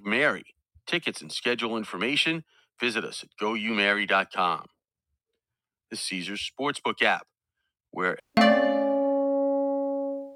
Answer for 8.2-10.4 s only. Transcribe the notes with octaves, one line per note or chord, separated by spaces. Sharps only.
A3 C4 C#4 D5 F5